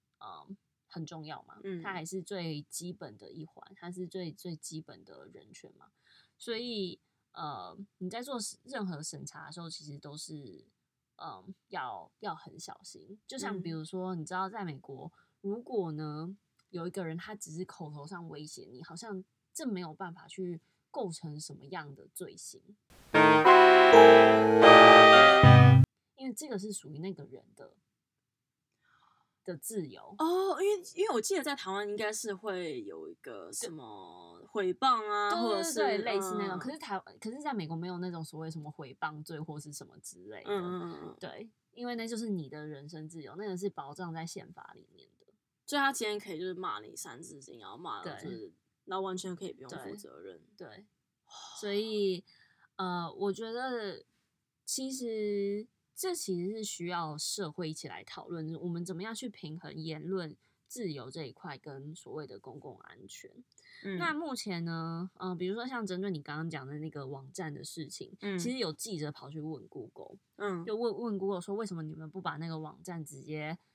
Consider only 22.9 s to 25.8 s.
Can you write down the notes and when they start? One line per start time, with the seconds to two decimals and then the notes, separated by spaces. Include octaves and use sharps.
23.14 A2 D#3
23.45 G3 C4 E4 F#4 B5 C6
23.93 A2 A#4 G#5
24.62 A#2 G4 D#5
25.12 C3 F#3 F5
25.43 G#2 C3 G3 B3